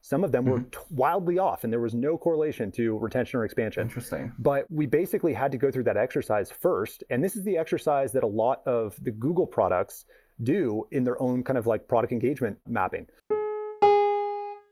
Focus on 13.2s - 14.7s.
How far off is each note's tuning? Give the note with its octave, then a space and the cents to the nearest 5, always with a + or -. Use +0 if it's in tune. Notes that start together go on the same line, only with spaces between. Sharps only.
G#4 +35
G#4 -25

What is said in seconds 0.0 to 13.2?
Some of them mm-hmm. were t- wildly off, and there was no correlation to retention or expansion. Interesting. But we basically had to go through that exercise first. And this is the exercise that a lot of the Google products do in their own kind of like product engagement mapping.